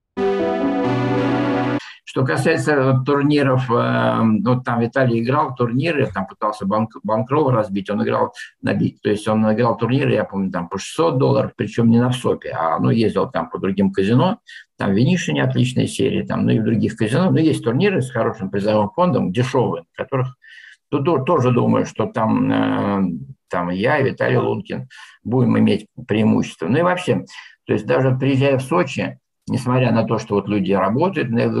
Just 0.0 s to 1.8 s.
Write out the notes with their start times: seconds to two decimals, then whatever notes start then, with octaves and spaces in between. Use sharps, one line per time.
0.17 G3 B3
0.39 E4
0.60 C#4
0.83 B2 D4
1.05 G3
1.16 C#4
1.28 E4
1.50 B2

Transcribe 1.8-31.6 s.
Что касается турниров, э, вот там Виталий играл турниры, там пытался банк, банкрова разбить, он играл набить, то есть он играл турниры, я помню, там по 600 долларов, причем не на ВСОПе, а ну, ездил там по другим казино, там в Венишине отличная серия, там, ну и в других казино, но есть турниры с хорошим призовым фондом, дешевые, которых тут тоже думаю, что там, э, там я и Виталий Лункин будем иметь преимущество. Ну и вообще, то есть даже приезжая в Сочи, несмотря на то, что вот люди работают на этой